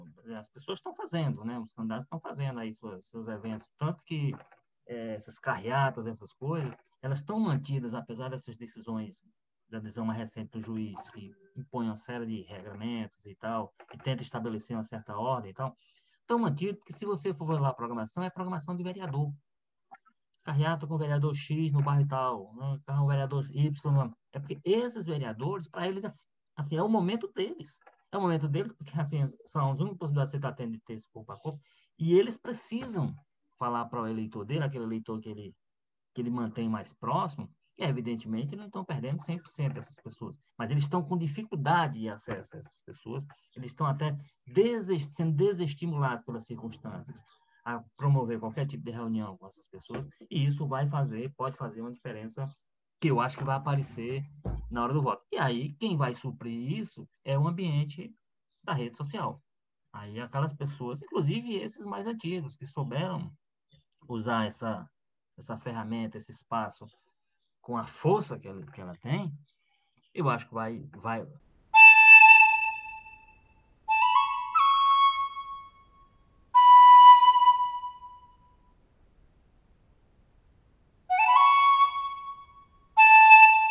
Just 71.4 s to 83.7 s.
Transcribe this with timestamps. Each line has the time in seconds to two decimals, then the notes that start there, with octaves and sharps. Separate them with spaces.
71.74 A5
73.89 A5
74.02 B5
74.15 C#6
74.55 E6
74.59 C#6
76.55 B5
81.10 F#5
81.19 A5
81.27 B5
81.36 C#6
82.97 A5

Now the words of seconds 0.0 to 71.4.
As pessoas estão fazendo, né? Os candidatos estão fazendo aí seus, seus eventos, tanto que é, essas carreatas, essas coisas, elas estão mantidas, apesar dessas decisões da decisão mais recente do juiz, que impõe uma série de regramentos e tal, e tenta estabelecer uma certa ordem e tal, estão mantidas, porque se você for lá a programação, é programação de vereador. Carreata com o vereador X no bairro tal, né? com o vereador Y é porque esses vereadores, para eles, assim, é o momento deles. É o momento deles, porque assim, são as únicas possibilidades que você está tendo de ter esse corpo a corpo, e eles precisam falar para o eleitor dele, aquele eleitor que ele, que ele mantém mais próximo, e evidentemente não estão perdendo 100% dessas pessoas, mas eles estão com dificuldade de acesso a essas pessoas, eles estão até desest, sendo desestimulados pelas circunstâncias a promover qualquer tipo de reunião com essas pessoas, e isso vai fazer, pode fazer uma diferença que eu acho que vai aparecer na hora do voto. E aí, quem vai suprir isso é o ambiente da rede social. Aí, aquelas pessoas, inclusive esses mais antigos, que souberam usar essa, essa ferramenta, esse espaço, com a força que ela, que ela tem, eu acho que vai, vai.